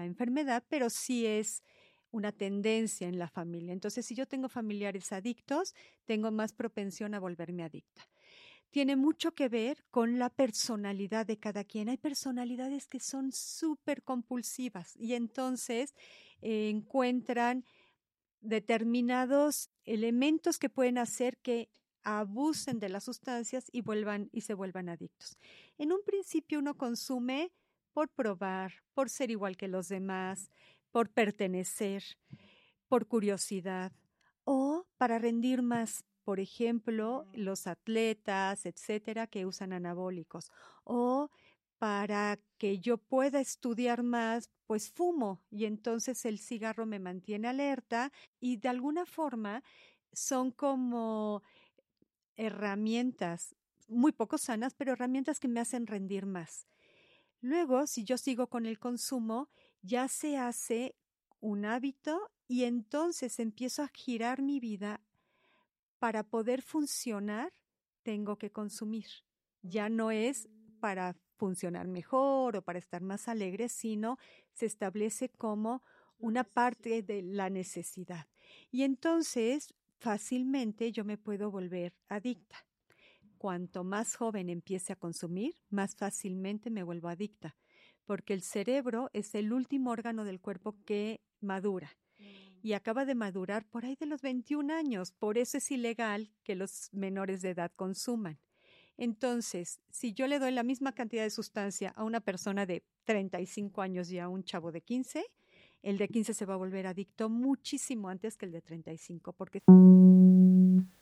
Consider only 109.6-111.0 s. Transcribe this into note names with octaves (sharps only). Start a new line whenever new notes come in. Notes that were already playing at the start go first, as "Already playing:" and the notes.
F#3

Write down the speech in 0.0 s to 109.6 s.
enfermedad, pero sí es una tendencia en la familia. Entonces, si yo tengo familiares adictos, tengo más propensión a volverme adicta. Tiene mucho que ver con la personalidad de cada quien. Hay personalidades que son súper compulsivas y entonces eh, encuentran determinados elementos que pueden hacer que abusen de las sustancias y vuelvan y se vuelvan adictos. En un principio uno consume por probar, por ser igual que los demás, por pertenecer, por curiosidad o para rendir más. Por ejemplo, los atletas, etcétera, que usan anabólicos. O para que yo pueda estudiar más, pues fumo y entonces el cigarro me mantiene alerta y de alguna forma son como herramientas muy poco sanas, pero herramientas que me hacen rendir más. Luego, si yo sigo con el consumo, ya se hace un hábito y entonces empiezo a girar mi vida para poder funcionar, tengo que consumir. Ya no es para funcionar mejor o para estar más alegre, sino se establece como una parte de la necesidad. Y entonces fácilmente yo me puedo volver adicta. Cuanto más joven empiece a consumir, más fácilmente me vuelvo adicta, porque el cerebro es el último órgano del cuerpo que madura mm. y acaba de madurar por ahí de los 21 años. Por eso es ilegal que los menores de edad consuman. Entonces, si yo le doy la misma cantidad de sustancia a una persona de 35 años y a un chavo de 15, el de 15 se va a volver adicto muchísimo antes que el de 35, porque